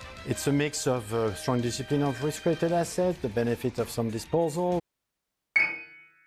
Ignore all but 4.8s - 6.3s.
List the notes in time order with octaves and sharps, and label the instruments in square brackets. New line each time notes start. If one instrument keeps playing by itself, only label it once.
[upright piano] C#7 D#7